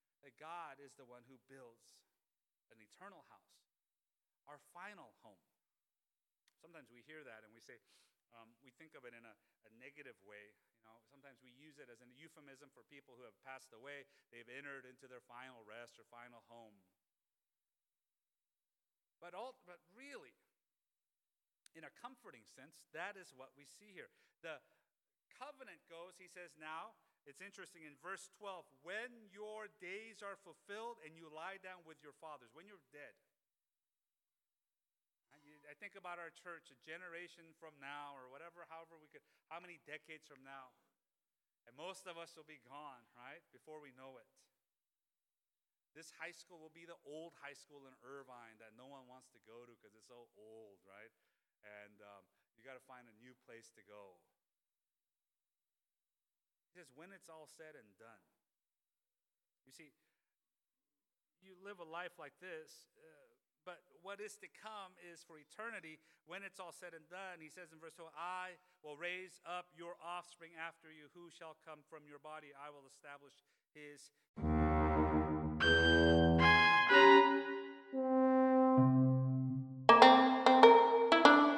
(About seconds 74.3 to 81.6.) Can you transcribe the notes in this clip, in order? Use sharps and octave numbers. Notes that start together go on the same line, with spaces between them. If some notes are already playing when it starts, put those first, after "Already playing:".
D#2
E2 G6
G#5 C6
C#4 G4 B4 A#5
C4
C3
A#3
C4
C4
A#4
E4
D4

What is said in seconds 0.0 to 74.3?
that God is the one who builds an eternal house, our final home. Sometimes we hear that and we say, um, we think of it in a, a negative way know, sometimes we use it as an euphemism for people who have passed away. They've entered into their final rest or final home. But, all, but really, in a comforting sense, that is what we see here. The covenant goes, he says, now, it's interesting in verse 12, when your days are fulfilled and you lie down with your fathers, when you're dead. I think about our church a generation from now, or whatever, however we could, how many decades from now. And most of us will be gone, right? Before we know it. This high school will be the old high school in Irvine that no one wants to go to because it's so old, right? And um, you got to find a new place to go. He says, when it's all said and done. You see, you live a life like this. Uh, but what is to come is for eternity when it's all said and done. He says in verse 12, I will raise up your offspring after you, who shall come from your body. I will establish his